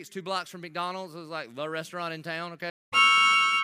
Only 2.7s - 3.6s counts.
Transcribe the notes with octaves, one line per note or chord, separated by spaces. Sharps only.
C#6 E6 F6 G6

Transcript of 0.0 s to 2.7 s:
It's two blocks from McDonald's. It was like the restaurant in town, okay?